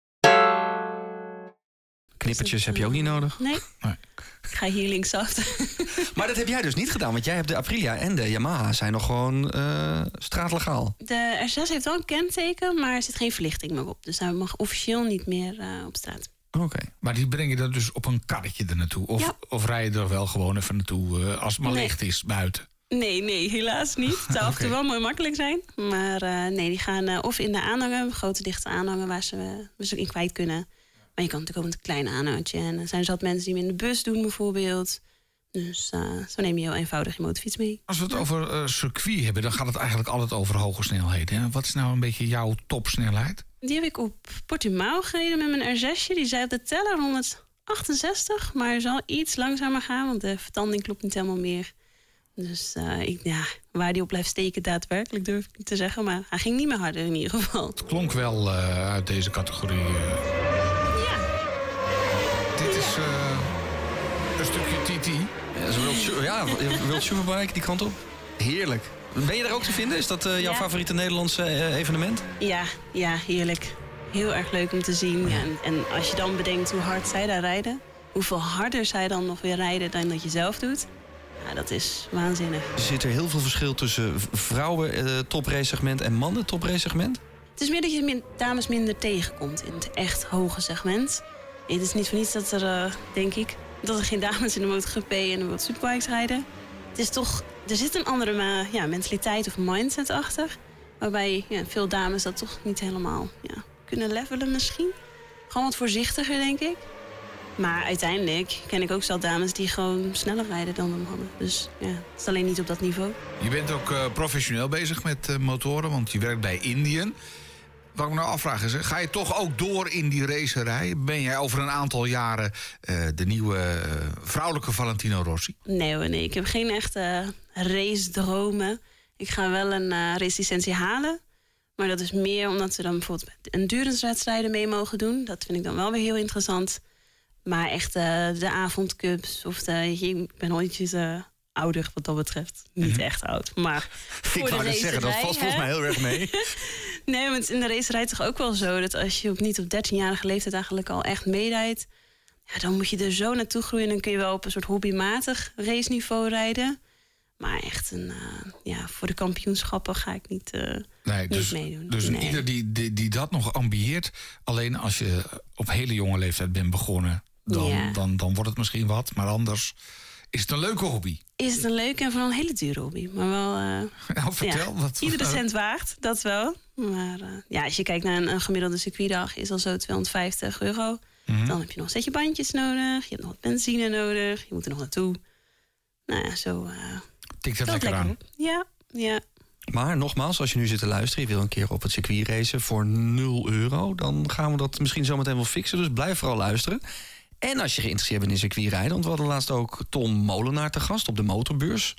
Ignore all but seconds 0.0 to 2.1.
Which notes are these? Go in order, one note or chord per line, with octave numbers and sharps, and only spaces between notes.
F#3 G#3 G4 A4 C#5 F5